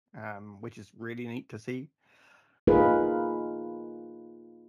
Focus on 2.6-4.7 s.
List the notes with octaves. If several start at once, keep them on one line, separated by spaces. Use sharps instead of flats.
A#3 D#4 F4 G#4 A#4 B4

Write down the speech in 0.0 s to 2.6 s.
um, which is really neat to see